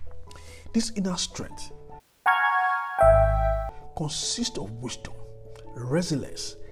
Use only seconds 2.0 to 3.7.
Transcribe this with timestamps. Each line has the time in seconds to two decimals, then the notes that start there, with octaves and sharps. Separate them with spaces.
2.26 F#5 G#5 A#5 C#6 F6 G#6
2.99 G#1 E5 G5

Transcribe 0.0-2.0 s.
This inner strength